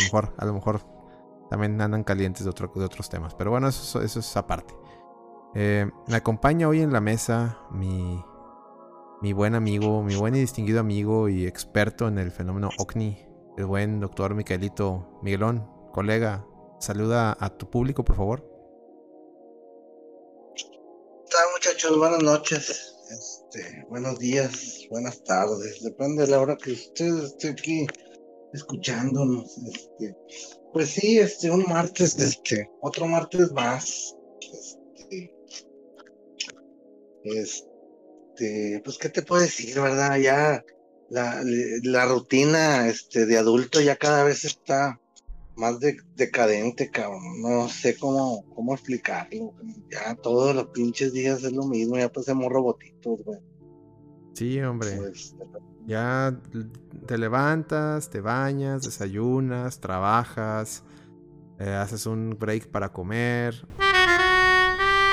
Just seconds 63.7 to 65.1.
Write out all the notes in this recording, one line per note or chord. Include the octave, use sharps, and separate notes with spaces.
G4
F#4
F4
F#4
G4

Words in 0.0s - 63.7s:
mejor, a lo mejor también andan calientes de, de otros temas. Pero bueno, eso, eso es aparte. Eh, me acompaña hoy en la mesa mi mi buen amigo, mi buen y distinguido amigo y experto en el fenómeno OVNI, el buen doctor Micaelito Miguelón, colega, saluda a tu público, por favor. ¿Qué tal, muchachos? Buenas noches, este, buenos días, buenas tardes, depende de la hora que usted esté aquí escuchándonos. Este, pues sí, este, un martes, este, otro martes más. Este, este este, pues, ¿qué te puedo decir, verdad? Ya la, rutina este, de adulto ya cada vez está más decadente, cabrón. No sé cómo, cómo explicarlo. Ya todos los pinches días es lo mismo, ya pasemos robotitos, güey. Sí, hombre. Pues, ya te levantas, te bañas, desayunas, trabajas, eh, haces un break para comer,